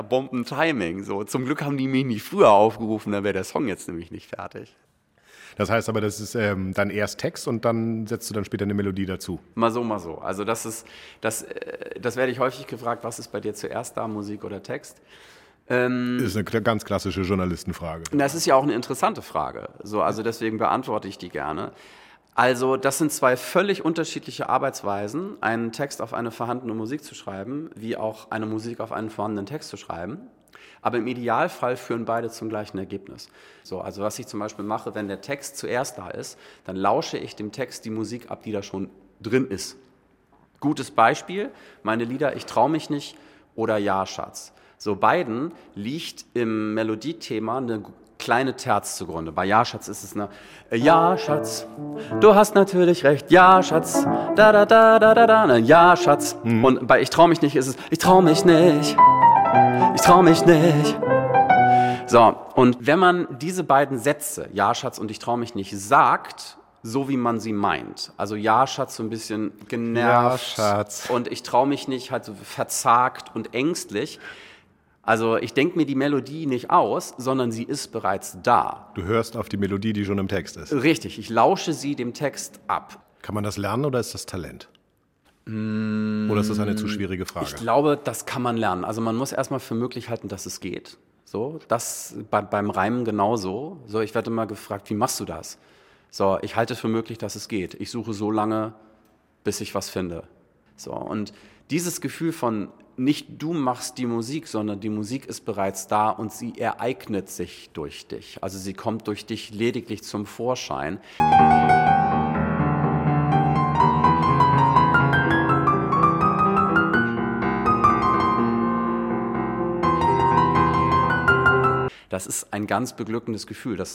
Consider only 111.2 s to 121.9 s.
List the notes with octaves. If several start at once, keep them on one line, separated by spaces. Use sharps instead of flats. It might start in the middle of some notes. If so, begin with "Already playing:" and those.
Already playing: D#2 G#5
G5
D#2
F#5
D#2
F#5
E1 G5
D#2
E1
D3
D#2
D3
D#2 G5
D3 C6
A#5
D#2 B5
E2 B5
C6
C#3
B5
C#3
A#5
E2 B5
F6
C#3
G6
E3
G#6
C#3 E6
D6
G3
E3 C#6
D6
G3 D#6
D#6
G3
E6
E3
F6
A#2 F#6
C2
C2
A#2 D#6
D6
C2
C6
C2
C6
A#2
F3
F3
C2
C2
F3
E2 C6
A#5
C3
A#5
E2
B5
E2 C6
C6
C3
C6
E2
F#6
C3 F6
F6
C3
E6